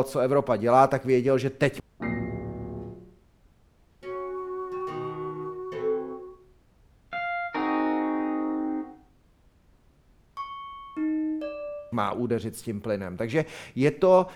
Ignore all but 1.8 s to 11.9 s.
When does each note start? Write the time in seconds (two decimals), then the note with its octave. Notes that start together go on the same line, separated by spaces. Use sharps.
2.00 D1 A#1 A#6 C7
4.03 C#4 F#4
4.72 G3
4.87 B2 D#3
5.72 E3 C4 A4
7.13 F5
7.54 C4 D#4 F#4 G#4 A#4
10.37 C#6
10.97 D#4
11.41 D5